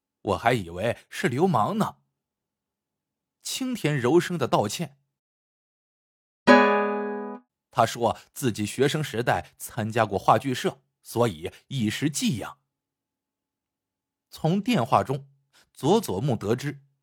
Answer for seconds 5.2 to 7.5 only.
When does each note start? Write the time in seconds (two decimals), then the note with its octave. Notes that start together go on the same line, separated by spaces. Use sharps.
6.47 G#3 B3 G#4 C#5 D5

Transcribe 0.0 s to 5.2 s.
我还以为是流氓呢。”青田柔声的道歉，